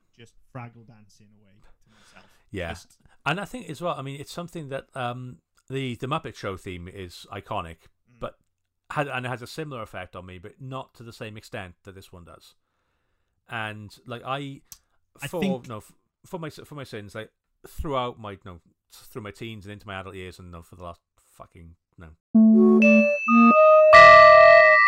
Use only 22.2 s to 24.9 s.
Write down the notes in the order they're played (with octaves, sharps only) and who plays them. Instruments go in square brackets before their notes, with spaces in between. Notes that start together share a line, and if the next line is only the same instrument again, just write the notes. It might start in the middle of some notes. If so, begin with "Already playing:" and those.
[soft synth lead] A3
[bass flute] F#4
[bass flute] D5 [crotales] E7
[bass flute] A#3 [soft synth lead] D#6
[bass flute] D#5
[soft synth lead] E5 [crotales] D6 A#6 B6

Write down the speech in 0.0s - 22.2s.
just Fraggle dancing away to myself. Yeah. Just- And I think as well, I mean, it's something that um, the the Muppet Show theme is iconic, had and it has a similar effect on me, but not to the same extent that this one does. And like I, I for think- no for my for my sins, like throughout my no through my teens and into my adult years, and no, for the last fucking no